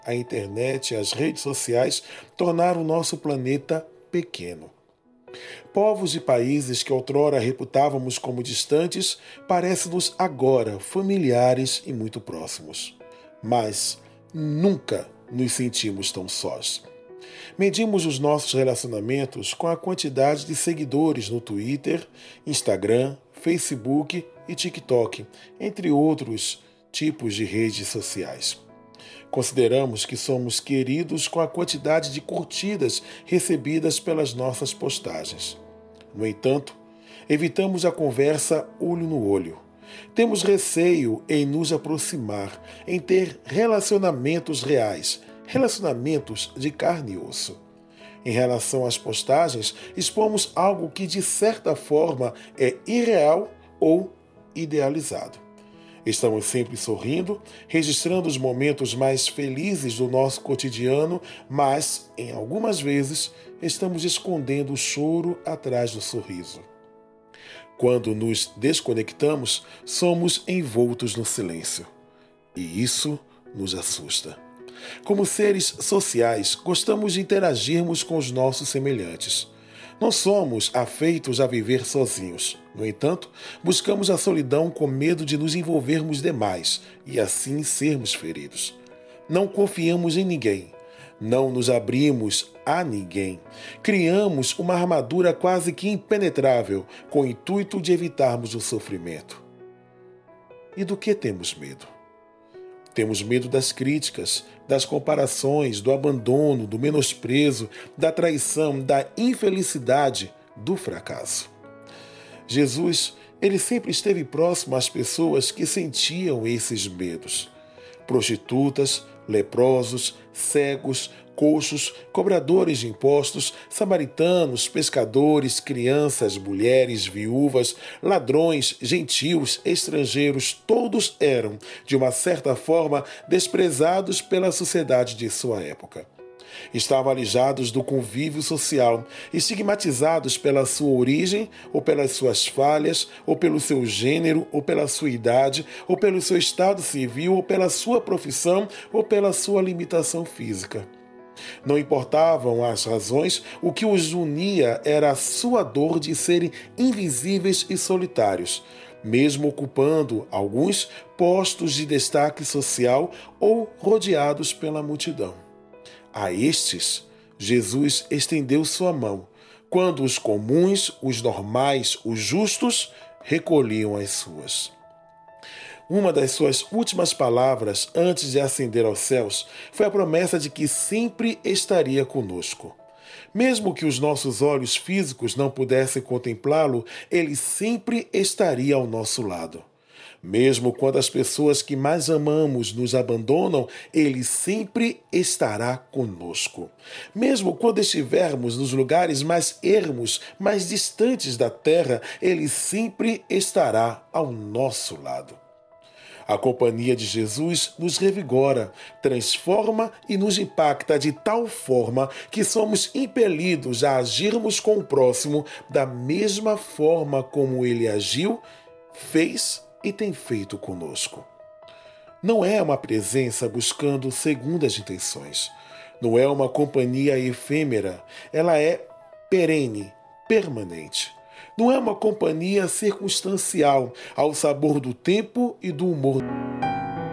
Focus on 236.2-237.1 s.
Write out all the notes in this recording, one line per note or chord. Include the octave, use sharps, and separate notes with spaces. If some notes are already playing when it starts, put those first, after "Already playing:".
Already playing: E2 B2 G#3
C#4
G#1 G5
E3